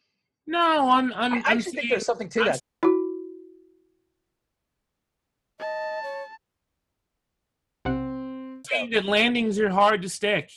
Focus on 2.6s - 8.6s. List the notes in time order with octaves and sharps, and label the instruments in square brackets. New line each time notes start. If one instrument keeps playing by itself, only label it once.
[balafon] E4 F#4
[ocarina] D#5 [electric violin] A5
[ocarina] C#5
[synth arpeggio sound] B1 C3 F#5 [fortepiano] C4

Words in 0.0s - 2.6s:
No i'm i'm, I I'm actually think saying- there's something to I'm that.